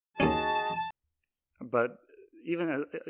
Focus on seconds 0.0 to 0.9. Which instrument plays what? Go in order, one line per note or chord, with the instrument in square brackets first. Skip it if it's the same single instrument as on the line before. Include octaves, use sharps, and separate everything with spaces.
[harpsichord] D#2 C#4 [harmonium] F#4 G#4 D#5 [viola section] A5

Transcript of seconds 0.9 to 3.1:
um, but even